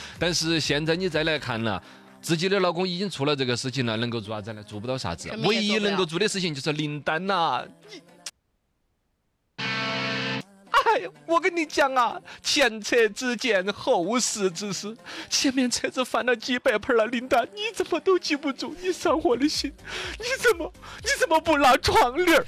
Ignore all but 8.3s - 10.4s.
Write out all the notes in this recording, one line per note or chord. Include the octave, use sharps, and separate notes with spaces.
C2 A3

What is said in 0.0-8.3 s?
但是现在你再来看了。自己的老公已经出了这个事情了，能够做啥子呢？做不到啥子唯一能够做的事情就是林丹呐、你